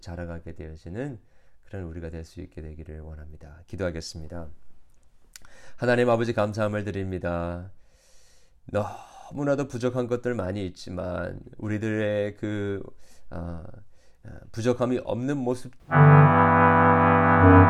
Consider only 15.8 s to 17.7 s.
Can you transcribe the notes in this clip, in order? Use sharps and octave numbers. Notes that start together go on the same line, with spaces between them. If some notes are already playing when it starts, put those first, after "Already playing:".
G2 D3 E3 B3
F#2